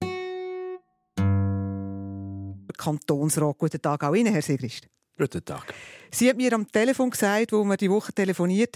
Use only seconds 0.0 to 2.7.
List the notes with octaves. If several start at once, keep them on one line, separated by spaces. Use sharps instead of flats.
F#4
G2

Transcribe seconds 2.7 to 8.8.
Kantonsrat. Guten Tag auch Ihnen, Herr Sigrist. Guten Tag. Sie hat mir am Telefon gesagt, wo wir die Woche telefoniert